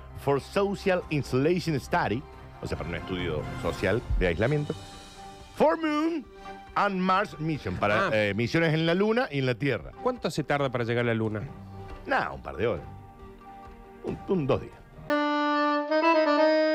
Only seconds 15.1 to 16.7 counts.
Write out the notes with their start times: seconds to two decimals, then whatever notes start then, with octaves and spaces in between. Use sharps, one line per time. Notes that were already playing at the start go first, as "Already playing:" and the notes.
Already playing: D4
15.90 D#4
16.02 E4
16.14 D#4
16.26 D4
16.38 D#4